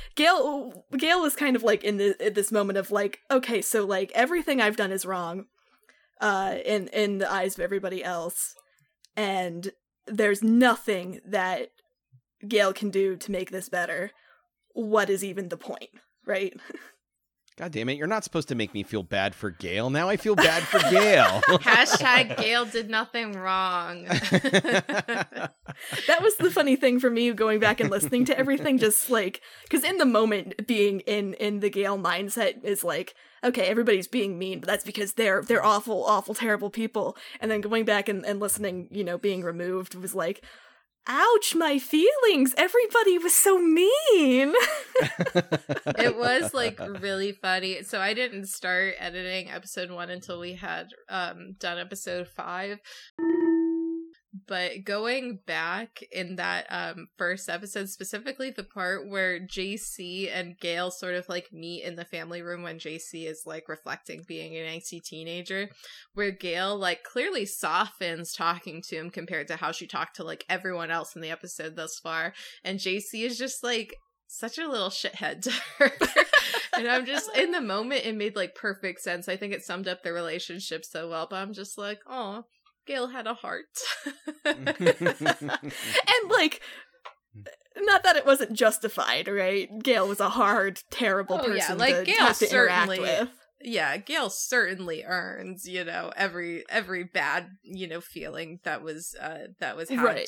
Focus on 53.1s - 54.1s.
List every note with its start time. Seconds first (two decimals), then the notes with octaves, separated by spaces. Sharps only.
53.19 E4
53.30 F4
53.41 E4